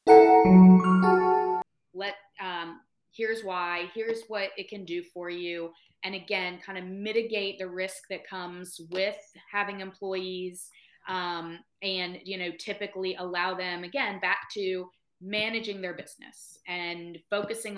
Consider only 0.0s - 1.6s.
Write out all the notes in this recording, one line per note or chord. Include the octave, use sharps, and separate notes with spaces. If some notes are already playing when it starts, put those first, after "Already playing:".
E4 A4 F#5 A#5 C#7
F#3
C#6 F6
F#4 G#4 A5